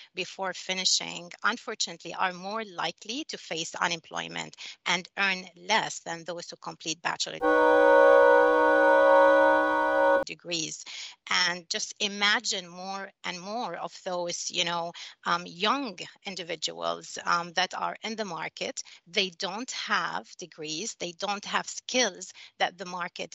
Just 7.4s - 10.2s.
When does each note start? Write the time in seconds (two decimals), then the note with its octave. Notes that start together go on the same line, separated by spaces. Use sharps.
7.42 D#4 B4 C#5 G5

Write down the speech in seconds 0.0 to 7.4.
before finishing, unfortunately, are more likely to face unemployment and earn less than those who complete bachelor